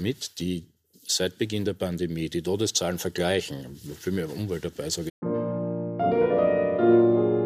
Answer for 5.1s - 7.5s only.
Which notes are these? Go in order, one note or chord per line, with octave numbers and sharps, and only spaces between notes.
A#2 F3 A#3 D4
F2 D3 F#3 A#3 F5
A#4
B4
D5
D#5
A#2 F#3 A#3 D4 F4
G#4